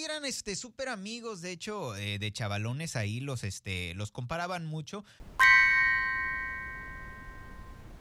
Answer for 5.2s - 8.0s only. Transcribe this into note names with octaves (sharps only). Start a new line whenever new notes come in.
C6 G6 A#6 B6 C#7